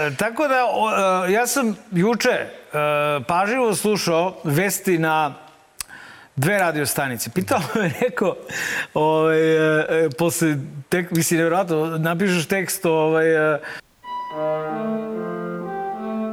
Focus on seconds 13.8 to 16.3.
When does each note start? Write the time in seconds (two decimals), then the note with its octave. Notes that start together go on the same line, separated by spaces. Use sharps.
14.05 B5
14.35 D#3
14.73 A3
15.13 F3
15.64 G4
15.97 A3